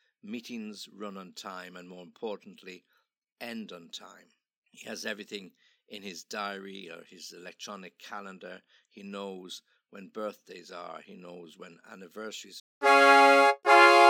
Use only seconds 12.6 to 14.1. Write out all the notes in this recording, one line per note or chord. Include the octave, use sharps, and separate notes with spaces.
C#4 G#4 C#5 F5 G#5
F4 G#4 C#5 F5 G#5